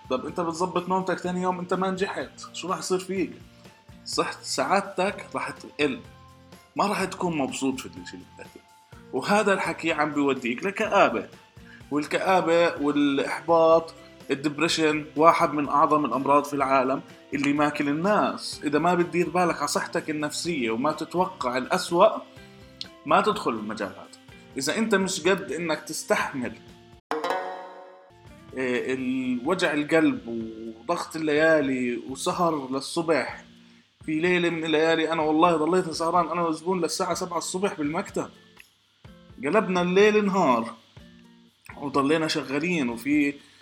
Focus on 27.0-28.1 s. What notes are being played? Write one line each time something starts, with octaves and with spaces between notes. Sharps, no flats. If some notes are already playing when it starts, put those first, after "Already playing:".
D#3
F3
F#3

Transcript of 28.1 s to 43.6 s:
آه، الوجع القلب وضغط الليالي وسهر للصبح. في ليلة من الليالي أنا والله ضليت سهران أنا والزبون للساعة سبعة الصبح بالمكتب. قلبنا الليل نهار وضلينا شغالين وفي